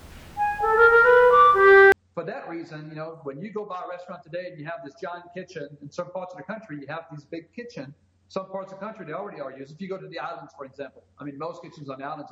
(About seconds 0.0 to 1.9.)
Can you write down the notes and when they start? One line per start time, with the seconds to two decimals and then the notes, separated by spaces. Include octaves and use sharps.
0.37 G#5
0.62 A4
0.77 A#4
0.90 A#4
1.03 B4
1.32 D6
1.54 G4